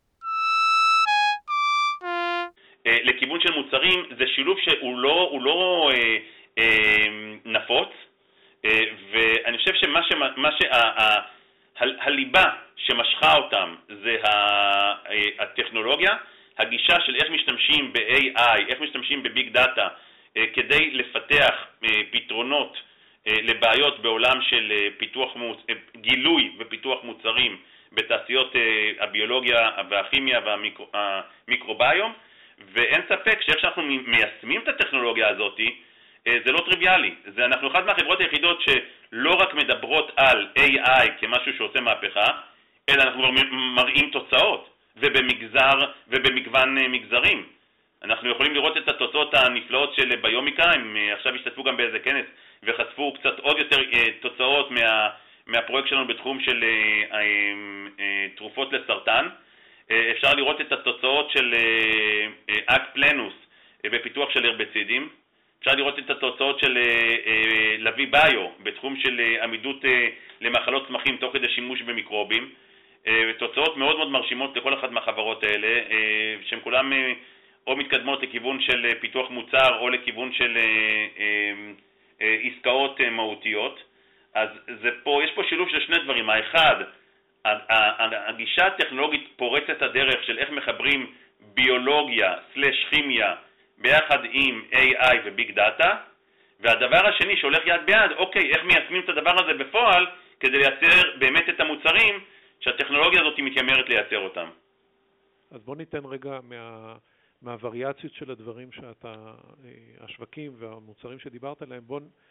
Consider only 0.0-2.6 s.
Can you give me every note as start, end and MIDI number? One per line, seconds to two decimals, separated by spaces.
0.24 1.04 88
1.07 1.35 80
1.50 1.95 86
2.03 2.46 65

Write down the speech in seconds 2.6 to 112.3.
לכיוון של מוצרים, זה שילוב שהוא לא, לא אה, אה, נפוץ, אה, ואני חושב שמה שה... הליבה שמשכה אותם זה אה, הטכנולוגיה, הגישה של איך משתמשים ב-AI, איך משתמשים בביג דאטה אה, כדי לפתח אה, פתרונות לבעיות בעולם של פיתוח, גילוי ופיתוח מוצרים בתעשיות הביולוגיה והכימיה והמיקרוביום, ואין ספק שאיך שאנחנו מיישמים את הטכנולוגיה הזאת, זה לא טריוויאלי. זה אנחנו אחת מהחברות היחידות שלא רק מדברות על AI כמשהו שעושה מהפכה, אלא אנחנו כבר מראים תוצאות, ובמגזר ובמגוון אה, מגזרים. אנחנו יכולים לראות את התוצאות הנפלאות של ביומיקה, הם אה, עכשיו השתתפו גם באיזה כנס וחשפו קצת עוד יותר אה, תוצאות מה, מהפרויקט שלנו בתחום של תרופות לסרטן. אפשר לראות את התוצאות של אקט פלנוס בפיתוח של הרבצידים. אפשר לראות את התוצאות של לוי ביו בתחום של עמידות למחלות צמחים תוך כדי שימוש במיקרובים. אה, ותוצאות מאוד מאוד מרשימות לכל אחת מהחברות האלה, אה, שהן כולן אה, או מתקדמות לכיוון של פיתוח מוצר או לכיוון של עסקאות מהותיות. אז זה פה, יש פה שילוב של שני דברים. האחד, הגישה הטכנולוגית פורצת הדרך של איך מחברים ביולוגיה סלש כימיה ביחד עם AI וביג דאטה, והדבר השני שהולך יד ביד, אוקיי, איך מיישמים את הדבר הזה בפועל כדי לייצר באמת את המוצרים שהטכנולוגיה הזאת מתיימרת לייצר אותם. אז בוא ניתן רגע מה, מהווריאציות של הדברים שאתה, אה, השווקים והמוצרים שדיברת עליהם, בוא,